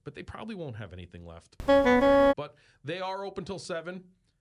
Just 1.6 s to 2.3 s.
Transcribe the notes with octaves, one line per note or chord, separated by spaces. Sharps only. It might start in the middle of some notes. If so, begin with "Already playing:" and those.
C#4
B3
C#4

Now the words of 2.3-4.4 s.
But they are open till 7.